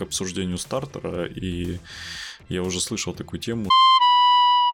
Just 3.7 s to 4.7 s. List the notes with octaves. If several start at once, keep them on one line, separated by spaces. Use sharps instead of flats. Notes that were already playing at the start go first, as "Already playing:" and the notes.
Already playing: C6
B5